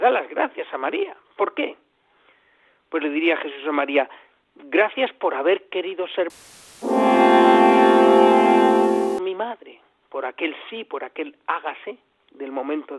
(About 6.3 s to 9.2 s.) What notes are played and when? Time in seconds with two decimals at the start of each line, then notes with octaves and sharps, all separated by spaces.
6.84 A3 A#3 C4 C#4 F4 G4